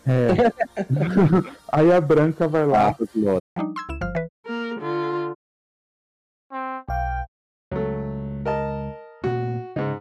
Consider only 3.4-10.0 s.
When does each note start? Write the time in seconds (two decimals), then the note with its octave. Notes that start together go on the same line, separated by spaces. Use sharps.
3.56 F3 G3 D4 D#4
3.76 C6 E6 G#6
3.89 C#2 E4 E7
4.01 G1 F3 C5 F6
4.15 E3 B4
4.46 A#3 A#4
4.80 D3 F4
6.52 C4
6.89 B1 F5 G5
7.71 C#2 F#3 A3
8.45 A#4 D#5 A5
9.24 A#2 A3 C4 F#4
9.76 G#2 C#3 D#4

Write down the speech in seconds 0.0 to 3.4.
É. aí a branca vai lá. De nota.